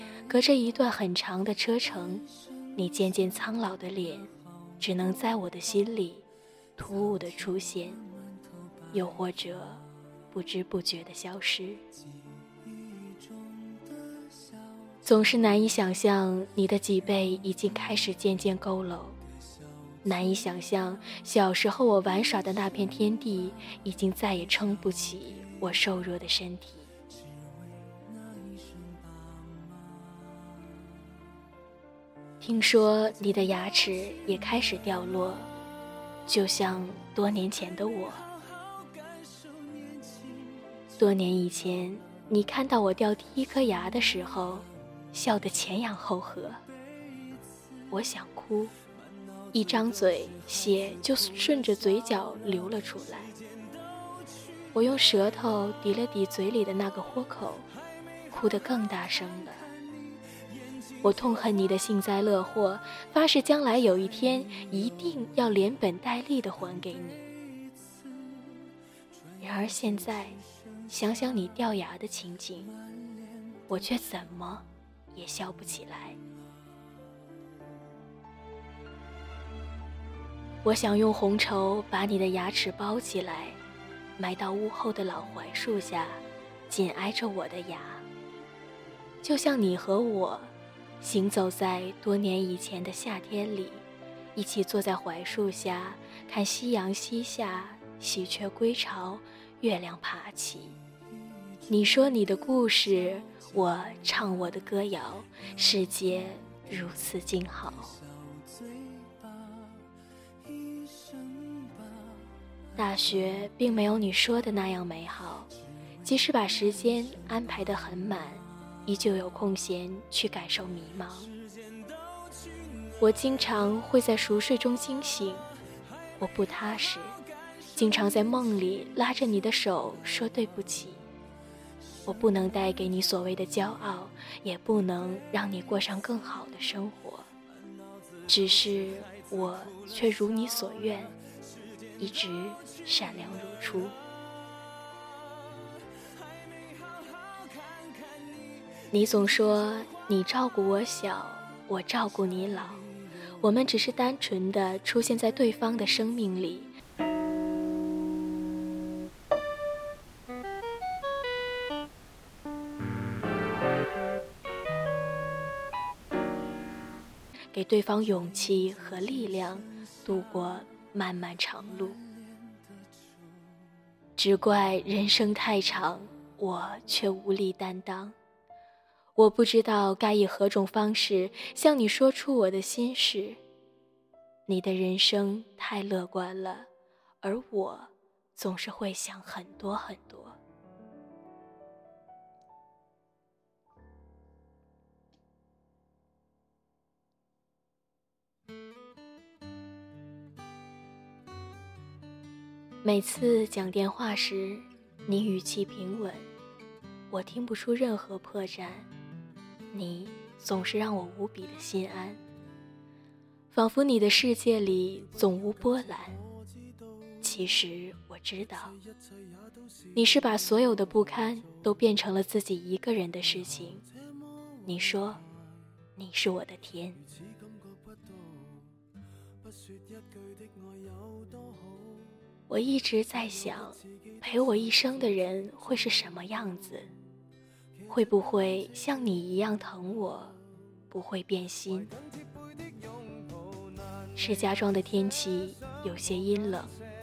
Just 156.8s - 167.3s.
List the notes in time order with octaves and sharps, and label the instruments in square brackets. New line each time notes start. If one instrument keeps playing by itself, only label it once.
[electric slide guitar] F#3 D#4 E5 A#5
[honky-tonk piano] D5
[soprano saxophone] B3
G4
A#4
F#5
C#5
B4
D4
[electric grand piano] D4
[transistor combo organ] G2 A#2
[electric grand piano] A#1 G#2 [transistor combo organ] F3 [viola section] G4 A4
[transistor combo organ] C3 F3 D#4 [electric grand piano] C5 D5 F#5
[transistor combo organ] G3
[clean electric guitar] F#4 A#4 C#5
[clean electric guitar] D#3 B4 [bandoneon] D#5
[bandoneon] C#5 [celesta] D5
[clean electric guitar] G#5 B5
[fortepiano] D#3 F#3 A#3 D4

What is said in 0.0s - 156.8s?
隔着一段很长的车程，你渐渐苍老的脸，只能在我的心里突兀的出现，又或者不知不觉的消失。总是难以想象你的脊背已经开始渐渐佝偻，难以想象小时候我玩耍的那片天地，已经再也撑不起我瘦弱的身体。听说你的牙齿也开始掉落，就像多年前的我。多年以前，你看到我掉第一颗牙的时候，笑得前仰后合。我想哭，一张嘴，血就顺着嘴角流了出来。我用舌头抵了抵嘴里的那个豁口，哭得更大声了。我痛恨你的幸灾乐祸，发誓将来有一天一定要连本带利的还给你。然而现在，想想你掉牙的情景，我却怎么也笑不起来。我想用红绸把你的牙齿包起来，埋到屋后的老槐树下，紧挨着我的牙，就像你和我，行走在多年以前的夏天里，一起坐在槐树下，看夕阳西下，喜鹊归巢，月亮爬起。你说你的故事，我唱我的歌谣，世界如此静好。大学并没有你说的那样美好，即使把时间安排得很满，依旧有空闲去感受迷茫。我经常会在熟睡中惊醒，我不踏实，经常在梦里拉着你的手说对不起。我不能带给你所谓的骄傲，也不能让你过上更好的生活，只是我却如你所愿。一直善良如初。你总说你照顾我小，我照顾你老，我们只是单纯的出现在对方的生命里，